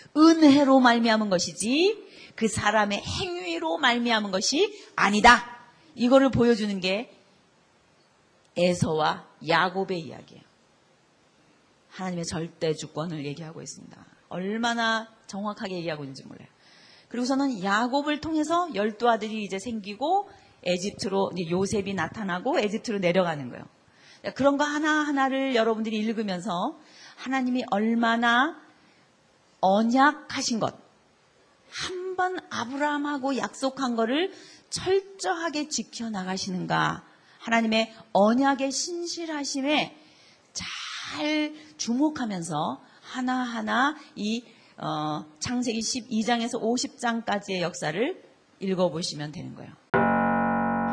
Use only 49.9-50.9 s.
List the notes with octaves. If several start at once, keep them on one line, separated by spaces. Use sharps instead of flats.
F#1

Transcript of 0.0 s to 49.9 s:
은혜로 말미암은 것이지 그 사람의 행위로 말미암은 것이 아니다. 이거를 보여주는 게 에서와 야곱의 이야기예요. 하나님의 절대 주권을 얘기하고 있습니다. 얼마나 정확하게 얘기하고 있는지 몰라요. 그리고서는 야곱을 통해서 열두 아들이 이제 생기고 에집트로 요셉이 나타나고 에집트로 내려가는 거예요. 그런 거 하나하나를 여러분들이 읽으면서 하나님이 얼마나 언약하신 것, 한 번 아브라함하고 약속한 거를 철저하게 지켜나가시는가, 하나님의 언약의 신실하심에 잘 주목하면서 하나하나 이 어, 창세기 12장에서 50장까지의 역사를 읽어보시면 되는 거예요.